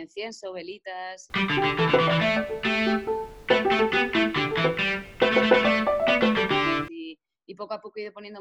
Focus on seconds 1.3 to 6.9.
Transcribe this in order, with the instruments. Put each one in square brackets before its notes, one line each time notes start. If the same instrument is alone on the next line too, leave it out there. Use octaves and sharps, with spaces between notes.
[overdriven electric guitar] G3
D3
[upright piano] G4
[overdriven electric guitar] D3
[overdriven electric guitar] E3 [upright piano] A4
[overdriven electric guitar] D3
[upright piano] B4
[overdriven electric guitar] E3
[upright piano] D5
[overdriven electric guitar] E3
[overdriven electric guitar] A3 [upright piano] E5
[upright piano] D5
A4
[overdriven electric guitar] A3 [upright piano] G4
[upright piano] G4
A4
[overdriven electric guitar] A3 [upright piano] B4
[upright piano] G4
[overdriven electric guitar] A3
[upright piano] A4
[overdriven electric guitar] B3 [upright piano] G4
[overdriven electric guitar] A3 [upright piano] E4
[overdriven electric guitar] D3 [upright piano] G4
[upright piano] A4
[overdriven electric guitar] E3
[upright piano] B4
[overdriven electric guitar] G3
[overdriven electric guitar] A3 [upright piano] B4
[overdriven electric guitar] A3
[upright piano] B4
[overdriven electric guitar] A3
[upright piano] B4
[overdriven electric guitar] A3
[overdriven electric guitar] A3 [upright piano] D5
[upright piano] D5
E5
[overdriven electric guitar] B3 [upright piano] D5
[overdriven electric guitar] A3 [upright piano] B4
[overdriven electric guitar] G3 [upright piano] A4
[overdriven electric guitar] D3 [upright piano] G4
[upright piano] E4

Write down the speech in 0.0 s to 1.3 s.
incienso, velitas